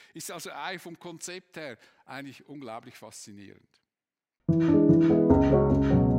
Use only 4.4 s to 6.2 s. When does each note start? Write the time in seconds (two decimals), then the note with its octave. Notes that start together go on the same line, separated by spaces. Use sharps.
4.48 E3
4.68 D4
4.73 G#3
4.89 E3
5.09 G#3 B3 E4
5.30 C#2
5.50 C#3 G#3 C#4 F#4
5.70 C#2
5.90 B2 F#3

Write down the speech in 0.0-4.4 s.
Ist also vom Konzept her eigentlich unglaublich faszinierend.